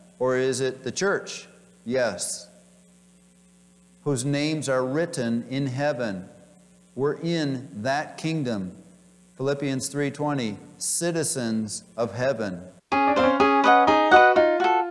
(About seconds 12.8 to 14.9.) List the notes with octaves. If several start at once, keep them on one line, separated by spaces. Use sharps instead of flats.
C#4 G#4
D4
C4 C5 F5
C#4
C#4 G#4
B4 D#5 F#5
D#4 G#4
F#4 B4 D#5 F#5
D#4 F4
F#4 A4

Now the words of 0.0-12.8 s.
or is it the church? Yes. Whose names are written in heaven. We're in that kingdom. Philippians 3:20, citizens of heaven.